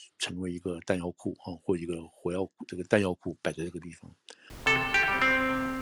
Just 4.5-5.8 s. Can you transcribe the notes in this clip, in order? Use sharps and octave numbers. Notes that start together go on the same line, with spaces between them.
C3 A4
G4
G3 C4
C4
C3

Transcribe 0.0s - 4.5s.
成为一个弹药库啊，或一个火药这个弹药库摆在这个地方。